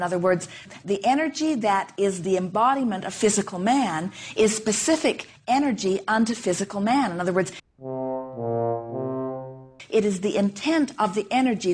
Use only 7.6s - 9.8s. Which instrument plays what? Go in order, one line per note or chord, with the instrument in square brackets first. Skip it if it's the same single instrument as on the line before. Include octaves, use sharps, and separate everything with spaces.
[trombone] C3
A#2
C3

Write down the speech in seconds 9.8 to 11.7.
it is the intent of the energy